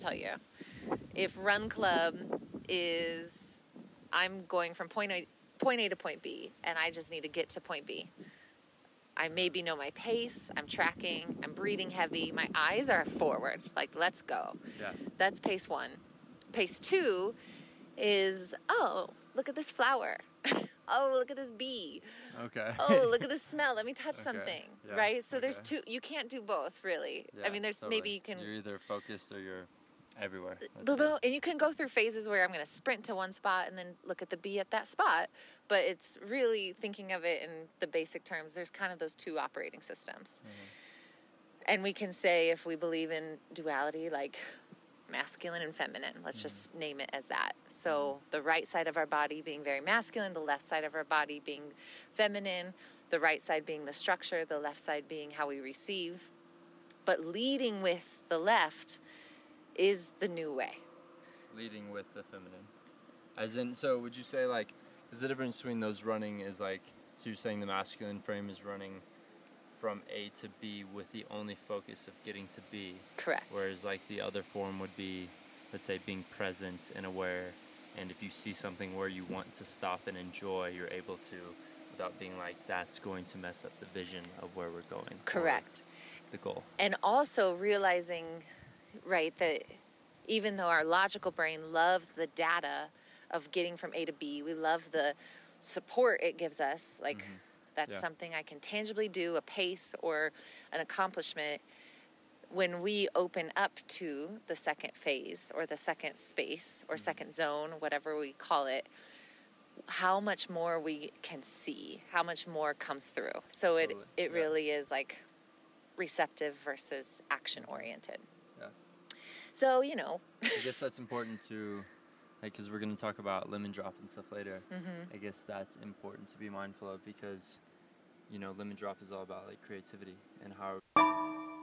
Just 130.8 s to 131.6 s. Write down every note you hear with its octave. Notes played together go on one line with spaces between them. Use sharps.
D#4 E5 B5 D6